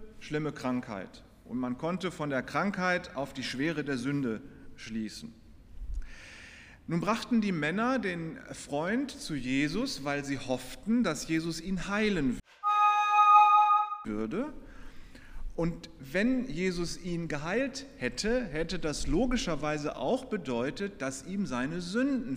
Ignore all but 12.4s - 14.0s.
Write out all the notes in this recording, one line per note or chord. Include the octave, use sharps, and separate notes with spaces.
G#5 D#6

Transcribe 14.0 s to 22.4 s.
würde. Und wenn Jesus ihn geheilt hätte, hätte das logischerweise auch bedeutet, dass ihm seine Sünden